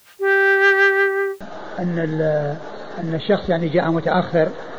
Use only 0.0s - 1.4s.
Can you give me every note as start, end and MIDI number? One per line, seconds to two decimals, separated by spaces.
0.19 1.31 67